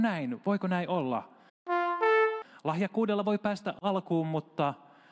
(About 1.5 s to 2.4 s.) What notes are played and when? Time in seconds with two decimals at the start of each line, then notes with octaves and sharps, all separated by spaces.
1.69 F4
2.01 A4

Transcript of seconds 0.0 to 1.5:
näin? Voiko näin olla?